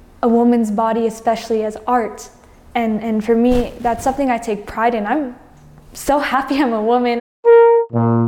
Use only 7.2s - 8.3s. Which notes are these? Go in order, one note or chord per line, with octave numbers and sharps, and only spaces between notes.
A#4
A#2